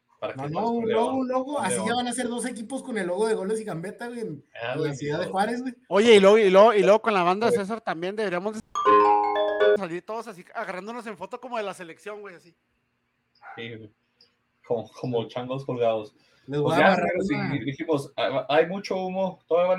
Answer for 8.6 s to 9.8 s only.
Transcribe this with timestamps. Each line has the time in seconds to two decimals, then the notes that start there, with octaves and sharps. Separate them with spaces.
8.75 D6
8.85 D#4 G#4 C5 C6
9.00 A#5
9.05 G#5
9.24 G5
9.35 D#5
9.48 D5
9.60 G#4 C5 D#5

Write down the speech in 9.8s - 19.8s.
salir todos así, agarrándonos en foto como de la selección, güey, así. Sí, güey. como, como changos colgados. Les voy Pues a ya, agarrar sí, una- dijimos, ah, hay mucho humo, todavía van